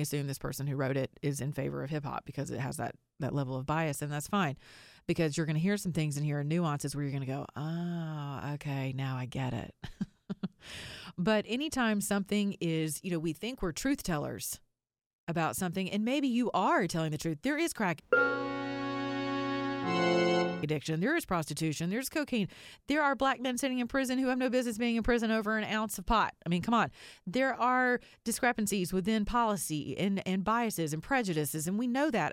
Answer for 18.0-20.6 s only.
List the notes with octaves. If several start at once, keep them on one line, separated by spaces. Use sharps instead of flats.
B2 C#4 F#4 B4
A2 F3 F#5 C6 E6